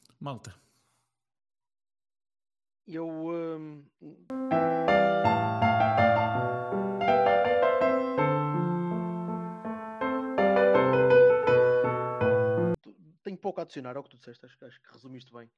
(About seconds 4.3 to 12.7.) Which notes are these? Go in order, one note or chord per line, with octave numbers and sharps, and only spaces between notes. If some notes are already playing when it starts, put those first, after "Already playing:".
Already playing: C4
E3 E5 G5
G3 D5 F5
A2 F5 A5
A2 F5 A5
E5 G5
A2 D5 F5
F5 A5
B2
G3
F5
B3 E5 G5
D5 F5
B3 D5 F5
C5 E5
C4 C5 E5
D3 A4 C5
F3
A3
A3
A3
C4 A4 C5
G3 D5 F5
B4 D5
C3 A4 C5
B4
B3 B4
A4
A4
B2 B4
B2 A4
A2 B4
F3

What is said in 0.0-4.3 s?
Malta. Eu hum,